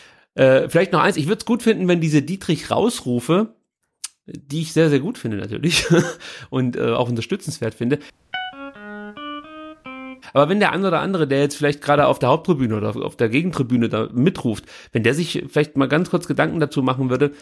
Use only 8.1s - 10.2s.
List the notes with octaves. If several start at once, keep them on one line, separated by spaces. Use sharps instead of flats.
F#5
C#4
G#3
D4
D#4
C4